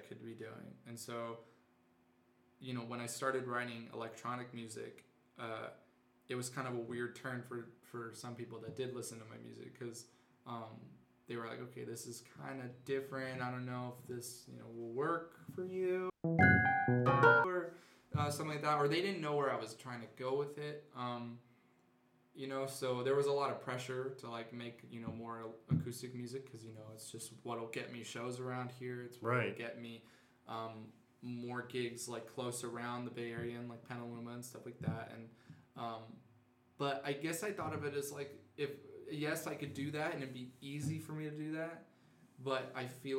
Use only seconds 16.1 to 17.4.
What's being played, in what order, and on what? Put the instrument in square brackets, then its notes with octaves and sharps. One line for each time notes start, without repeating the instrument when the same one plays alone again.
[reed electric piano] E3
[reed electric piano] F#2 A2 C3 [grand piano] F#5 [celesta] F#6 G#6 C7
[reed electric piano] G5
B2
[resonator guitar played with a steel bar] C#3 F3 [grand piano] C5 G#5 [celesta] D#6
[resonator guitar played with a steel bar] A#4 [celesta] D5 B5 F#6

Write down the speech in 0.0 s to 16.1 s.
could be doing, and so you know, when I started writing electronic music, uh, it was kind of a weird turn for for some people that did listen to my music because. Um, they were like, okay, this is kind of different. I don't know if this, you know, will work for you